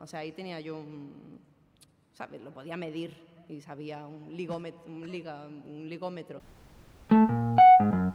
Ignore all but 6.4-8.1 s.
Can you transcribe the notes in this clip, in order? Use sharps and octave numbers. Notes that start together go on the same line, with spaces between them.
A3
A#2
F#5
G#2
F#2